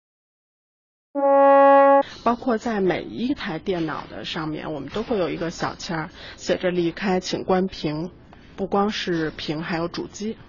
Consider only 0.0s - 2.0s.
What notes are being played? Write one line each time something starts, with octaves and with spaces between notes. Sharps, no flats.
C#4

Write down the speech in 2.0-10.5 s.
包括在每一台电脑的上面，我们都会有一个小签儿，写着“离开请关屏”，不光是屏，还有主机。